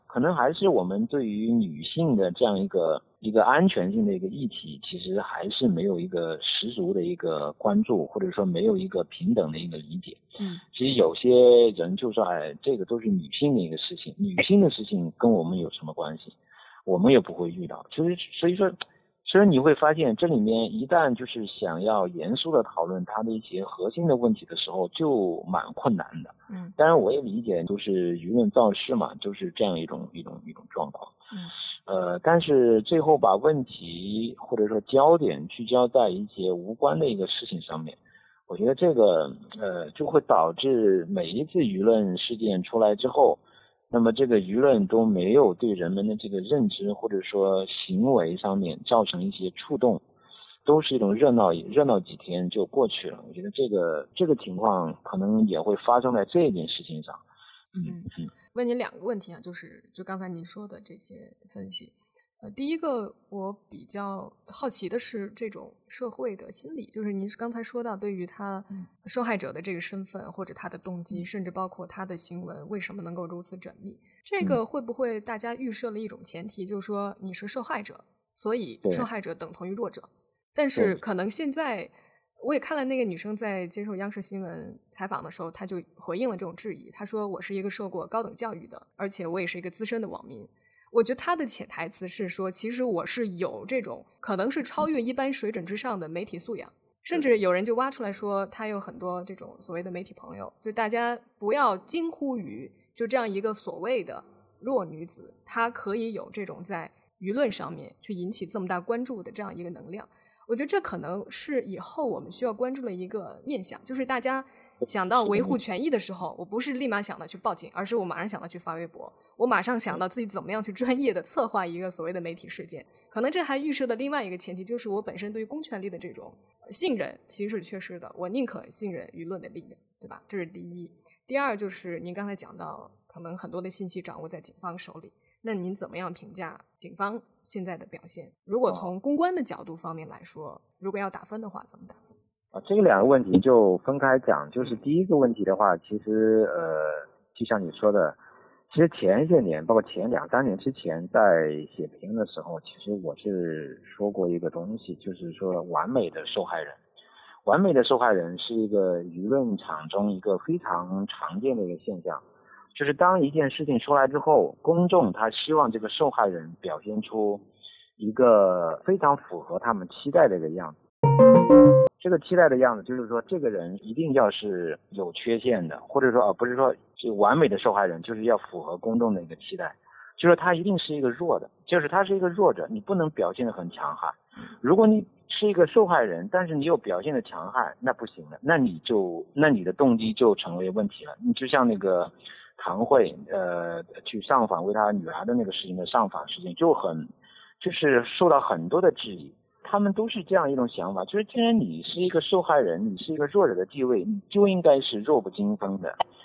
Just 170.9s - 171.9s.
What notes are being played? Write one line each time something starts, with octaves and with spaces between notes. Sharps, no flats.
C#3 A#4
A#3 C5
F3 A#4
D4 C5
C#3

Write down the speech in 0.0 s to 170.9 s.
可能还是我们对于女性的这样一个一个安全性的一个议题，其实还是没有一个十足的一个关注，或者说没有一个平等的一个理解。嗯，其实有些人就说，哎，这个都是女性的一个事情，女性的事情跟我们有什么关系？我们也不会遇到。其实，所以说。其实你会发现，这里面一旦就是想要严肃的讨论它的一些核心的问题的时候，就蛮困难的。嗯，当然我也理解，就是舆论造势嘛，就是这样一种一种一种状况。嗯，呃，但是最后把问题或者说焦点聚焦在一些无关的一个事情上面，我觉得这个呃就会导致每一次舆论事件出来之后。那么这个舆论都没有对人们的这个认知或者说行为上面造成一些触动，都是一种热闹，热闹几天就过去了。我觉得这个这个情况可能也会发生在这件事情上。嗯嗯，问你两个问题啊，就是就刚才您说的这些分析。呃，第一个我比较好奇的是这种社会的心理，就是您刚才说到对于他受害者的这个身份或者他的动机，甚至包括他的行为为什么能够如此缜密，这个会不会大家预设了一种前提，就是说你是受害者，所以受害者等同于弱者？但是可能现在我也看了那个女生在接受央视新闻采访的时候，她就回应了这种质疑，她说我是一个受过高等教育的，而且我也是一个资深的网民。我觉得他的潜台词是说，其实我是有这种可能是超越一般水准之上的媒体素养，甚至有人就挖出来说，他有很多这种所谓的媒体朋友。就大家不要惊呼于就这样一个所谓的弱女子，她可以有这种在舆论上面去引起这么大关注的这样一个能量。我觉得这可能是以后我们需要关注的一个面向，就是大家。想到维护权益的时候，我不是立马想到去报警，而是我马上想到去发微博，我马上想到自己怎么样去专业的策划一个所谓的媒体事件。可能这还预设的另外一个前提，就是我本身对于公权力的这种信任其实是缺失的，我宁可信任舆论的力量，对吧？这是第一。第二就是您刚才讲到，可能很多的信息掌握在警方手里，那您怎么样评价警方现在的表现？如果从公关的角度方面来说，如果要打分的话，怎么打分？啊，这个两个问题就分开讲。就是第一个问题的话，其实呃，就像你说的，其实前些年，包括前两三年之前，在写评的时候，其实我是说过一个东西，就是说完美的受害人，完美的受害人是一个舆论场中一个非常常见的一个现象，就是当一件事情出来之后，公众他希望这个受害人表现出一个非常符合他们期待的一个样子。